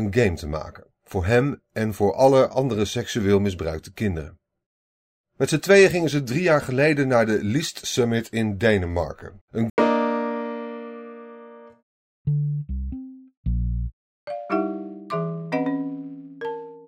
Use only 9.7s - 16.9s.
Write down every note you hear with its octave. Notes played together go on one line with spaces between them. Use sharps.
A#3 D4 D#5
D3
C2
C4
A#1
D5 F5
G3 D#4 E4 G4 E5 F#5
E3 G#4 E5 C6 D6
C4 C#4 B4 D#5 F#5
C#4
A#4 A5